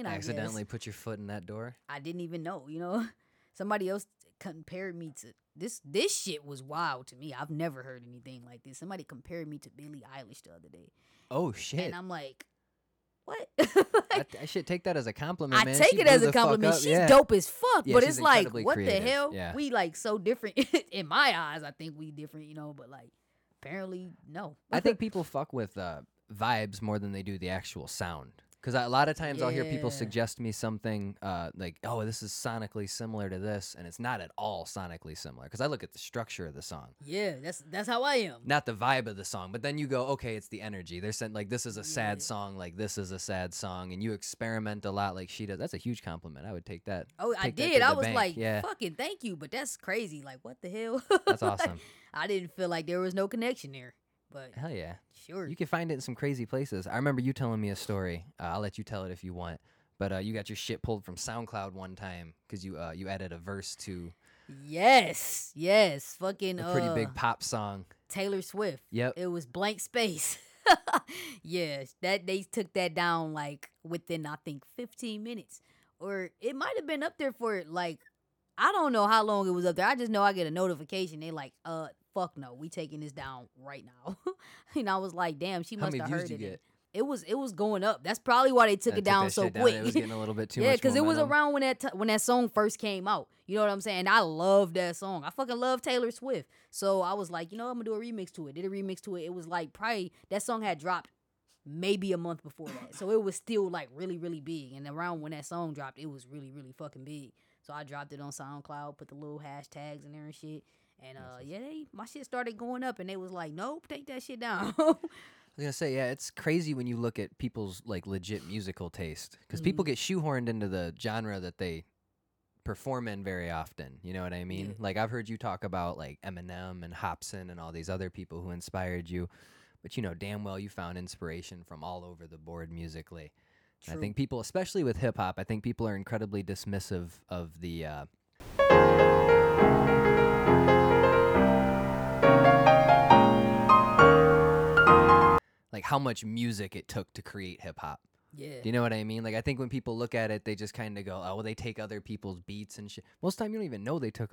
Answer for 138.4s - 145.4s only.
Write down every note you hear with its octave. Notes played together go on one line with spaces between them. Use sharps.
C#5
F2 D#3 A#3 G#4 C5
G#4 C5
A#4
C#2 C3 D#3 G#4
A#4
G#4
A#4
F2 C3 F3 G#4
G#4 C5
A#4
C5
A#4
C2 C3 G3
C3 D#3 A#3 C#4 A#4 C#5
C#5 F5
D#5 G5
F5 G#5
A#2 G#3 C#4 G5 A#5
C6 D#6
D#2 D#3 A#3 C#4 C#6 F6
F6
F2 D#3 A#3 C6 D#6
G#5 C6
C6